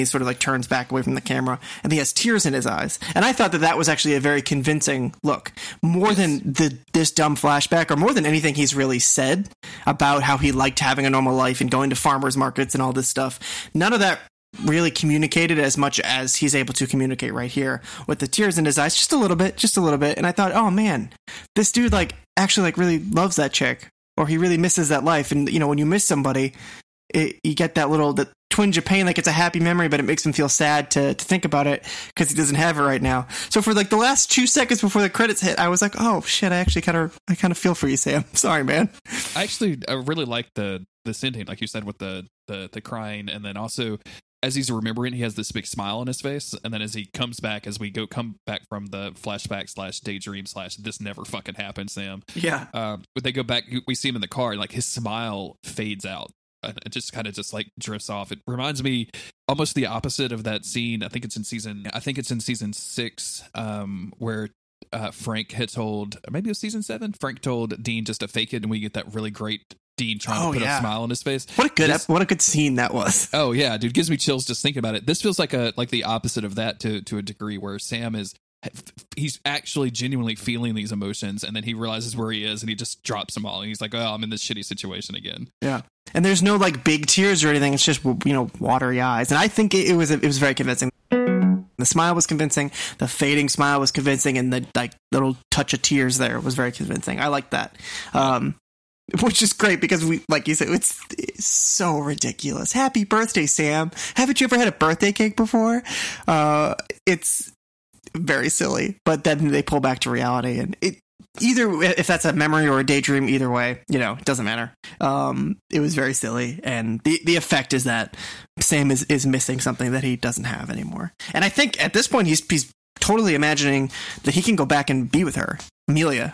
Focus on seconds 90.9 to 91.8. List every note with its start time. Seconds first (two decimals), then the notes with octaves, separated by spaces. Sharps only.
91.12 B3
91.27 F#3
91.42 F#2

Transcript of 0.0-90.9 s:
he sort of like turns back away from the camera and he has tears in his eyes. And I thought that that was actually a very convincing look, more than the this dumb flashback or more than anything he's really said about how he liked having a normal life and going to farmers markets and all this stuff. None of that really communicated as much as he's able to communicate right here with the tears in his eyes just a little bit just a little bit. And i thought oh man this dude like actually like really loves that chick or he really misses that life. And you know when you miss somebody it, you get that little that twinge of pain like it's a happy memory but it makes him feel sad to, to think about it because he doesn't have it right now. So for like the last two seconds before the credits hit i was like oh shit i actually kind of i kind of feel for you sam. Sorry man. I actually I really like the the ending, like you said, with the the the crying, and then also as he's remembering, he has this big smile on his face, and then as he comes back, as we go come back from the flashback slash daydream slash this never fucking happened, Sam. Yeah. Um, but they go back, we see him in the car, and like his smile fades out. And It just kind of just like drifts off. It reminds me almost the opposite of that scene. I think it's in season. I think it's in season six, um, where uh, Frank had told, maybe it was season seven. Frank told Dean just to fake it, and we get that really great Dean trying Oh, to put yeah. a smile on his face. What a good This- ep- what a good scene that was. Oh yeah, dude, gives me chills just thinking about it. This feels like a like the opposite of that to to a degree, where Sam is he's actually genuinely feeling these emotions, and then he realizes where he is, and he just drops them all, and he's like, "Oh, I'm in this shitty situation again." Yeah. And there's no like big tears or anything. It's just you know watery eyes. And I think it, it was it was very convincing.